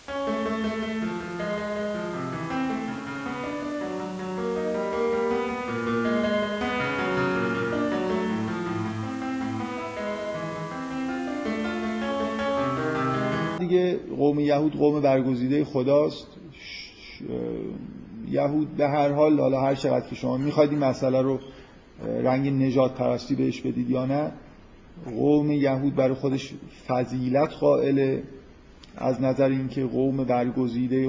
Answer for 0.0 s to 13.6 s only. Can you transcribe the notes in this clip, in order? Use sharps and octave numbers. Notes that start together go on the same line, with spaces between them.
C#4
A3
A3
A3
A3
F3
F3
G#3
G#3
G#3
F3
C3
E3
C4
A3
C#3
C#3
B3
D4
D4
F#3
F#3
F#3
A#3
D#4
G3
A#3
G3
B3
B3
A#2
A#2
G#3
G#3
G#3
B3
C#3
F#3
C#3
A#2
A#2
D4
F#3
A3
A2
F3
A2
A2
C4
C4
A2
B3
E4
G#3
G#3
E3
E3
C4
C4
F4
D4
A3
F4
A3
C#4
A3
C#4
C3
D#3
C3
G#3
E3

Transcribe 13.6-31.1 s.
دیگه قوم یهود قوم برگزیده خداست. یهود به هر حال حالا هر چقدر که شما می‌خواید این مسئله رو رنگ نجات پرستی بهش بدید یا نه قوم یهود برای خودش فضیلت قائله. از نظر اینکه قوم برگزیده